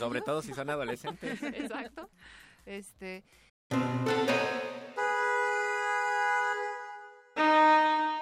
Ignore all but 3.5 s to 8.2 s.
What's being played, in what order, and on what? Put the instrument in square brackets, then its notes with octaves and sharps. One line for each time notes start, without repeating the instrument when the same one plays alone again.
[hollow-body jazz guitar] B2 C4
A4 F#5 A5
C5 C#5 D#5 F#5 A#5
[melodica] G#4 B4
[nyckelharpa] D#4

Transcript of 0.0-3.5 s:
sobre todo si son adolescentes. Exacto. Este,